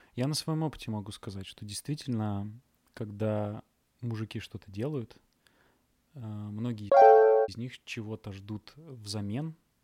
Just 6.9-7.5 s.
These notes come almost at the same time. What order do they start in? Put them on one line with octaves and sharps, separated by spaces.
C#5 F5 G5 E5 A4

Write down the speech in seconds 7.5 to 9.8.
из них чего-то ждут взамен,